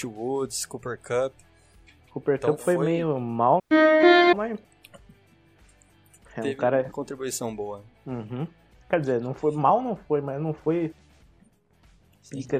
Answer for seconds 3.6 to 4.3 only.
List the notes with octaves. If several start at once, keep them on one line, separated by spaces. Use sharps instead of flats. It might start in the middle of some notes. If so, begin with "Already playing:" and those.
D#4
F4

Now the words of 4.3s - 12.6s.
mas... É Teve um cara... uma contribuição boa. Uhum. Quer dizer, não foi mal, não foi, mas não foi pica